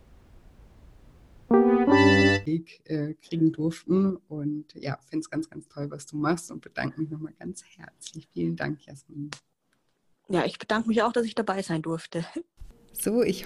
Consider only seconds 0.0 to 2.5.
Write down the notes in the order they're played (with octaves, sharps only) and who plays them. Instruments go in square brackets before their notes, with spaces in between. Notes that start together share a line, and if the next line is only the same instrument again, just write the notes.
[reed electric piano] A#3 G4 [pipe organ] B3
[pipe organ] G2 A5 B5 [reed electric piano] C#4 D4 G4